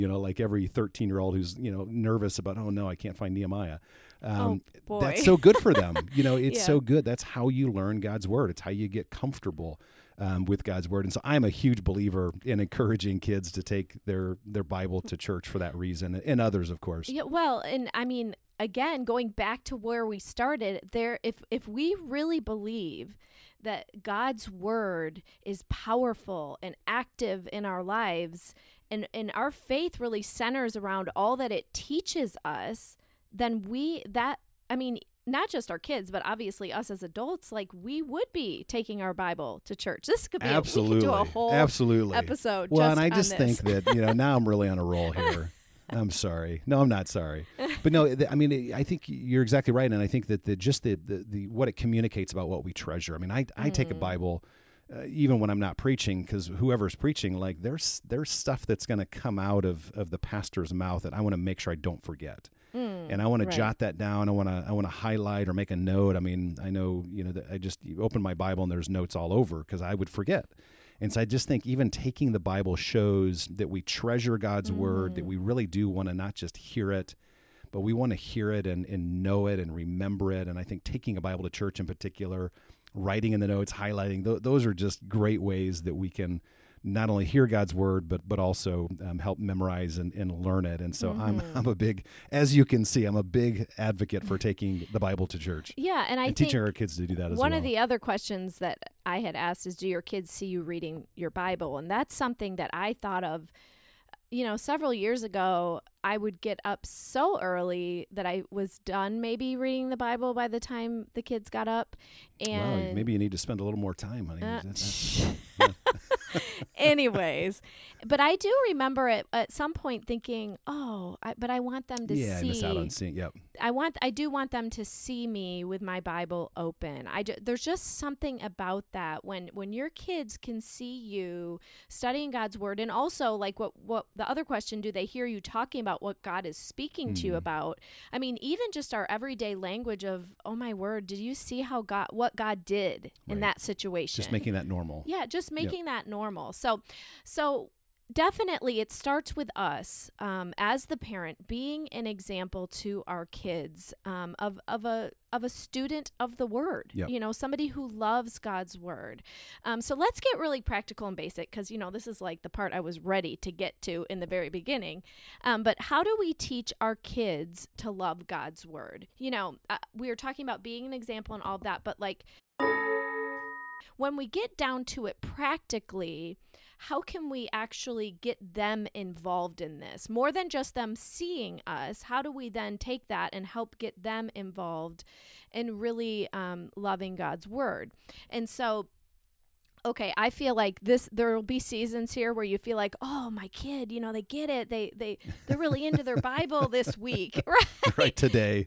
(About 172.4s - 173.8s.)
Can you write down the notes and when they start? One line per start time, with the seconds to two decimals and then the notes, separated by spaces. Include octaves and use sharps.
172.60 C#4 A4 B5 D#6 A#6